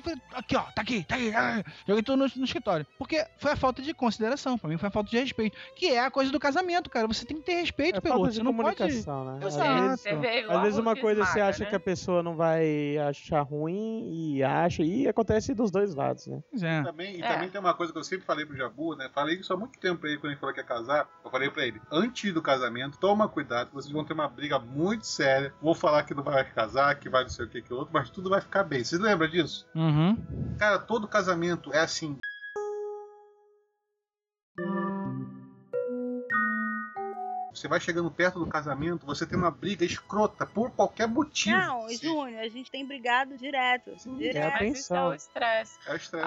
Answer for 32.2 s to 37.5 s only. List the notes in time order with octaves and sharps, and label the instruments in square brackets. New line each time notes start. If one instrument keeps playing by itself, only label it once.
[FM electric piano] G#6
G#4
[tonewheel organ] F3 D5 [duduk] G3
[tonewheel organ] C3
[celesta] B4 [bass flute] C#5
[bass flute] B3
[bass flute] A3 [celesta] D#6 F#6 A#6
[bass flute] G4 [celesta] G5
[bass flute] F#5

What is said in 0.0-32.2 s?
Falei, aqui, ó, tá aqui, tá aqui. ah. Joguei tudo no, no escritório. Porque foi a falta de consideração, pra mim foi a falta de respeito. Que é a coisa do casamento, cara. Você tem que ter respeito É pelo falta outro. de Você não pode. comunicação, né? Às Exato. vezes, Você às vezes uma coisa você esmaga, acha né? que a pessoa não vai achar ruim e acha, e acontece dos dois lados, né? Pois é. Também, e É. também tem uma coisa que eu sempre falei pro Jabu, né? Falei isso há muito tempo aí, quando ele falou que ia casar. Eu falei pra ele, antes do casamento, toma cuidado, vocês vão ter uma briga muito séria. Vou falar que não vai casar, que vai não sei o que, que outro, mas tudo vai ficar bem. Vocês lembram disso? Uhum. Cara, todo casamento é assim.